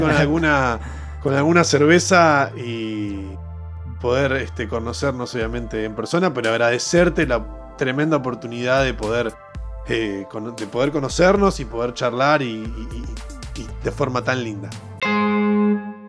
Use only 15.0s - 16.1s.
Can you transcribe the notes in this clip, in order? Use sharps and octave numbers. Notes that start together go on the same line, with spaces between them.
G#3 C5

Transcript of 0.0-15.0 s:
con alguna, con alguna cerveza y poder este, conocernos obviamente en persona, pero agradecerte la tremenda oportunidad de poder, eh, de poder conocernos y poder charlar y, de forma tan linda.